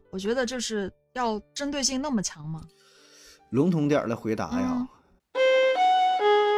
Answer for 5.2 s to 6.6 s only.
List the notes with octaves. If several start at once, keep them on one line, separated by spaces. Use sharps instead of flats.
C5
F#5
G#4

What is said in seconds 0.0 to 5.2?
我觉得这是要针对性那么强吗？笼统点的回答呀，